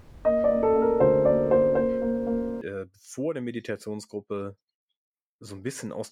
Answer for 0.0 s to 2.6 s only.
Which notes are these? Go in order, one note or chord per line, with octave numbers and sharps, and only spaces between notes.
A#3 D#5
D5
A#3
A4
A#3
A#4
D2 C5
A#3 D5
A#3 C5
A#3 C5
A#3
A#3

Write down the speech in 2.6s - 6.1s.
äh, vor der Meditationsgruppe so ein bisschen aus